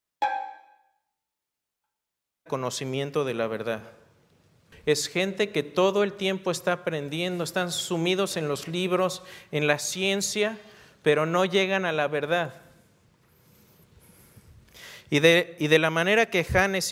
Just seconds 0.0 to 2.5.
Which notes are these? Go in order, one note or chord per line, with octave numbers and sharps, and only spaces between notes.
G5 G#5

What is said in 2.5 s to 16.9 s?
conocimiento de la verdad. Es gente que todo el tiempo está aprendiendo, están sumidos en los libros, en la ciencia, pero no llegan a la verdad. Y de, y de la manera que Janes